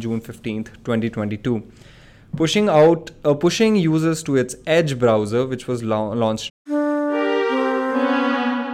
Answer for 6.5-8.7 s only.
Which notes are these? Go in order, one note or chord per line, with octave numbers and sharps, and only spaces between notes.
D4
G4 A#4
C4
B3 C#4